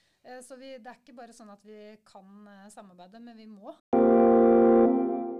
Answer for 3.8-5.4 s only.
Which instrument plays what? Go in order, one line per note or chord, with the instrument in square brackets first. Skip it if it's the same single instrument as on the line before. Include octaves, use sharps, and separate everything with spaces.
[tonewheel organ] A#3 C4 F4 G4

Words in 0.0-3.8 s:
Eh, Så vi, det er ikke bare sånn at vi kan samarbeide, men vi må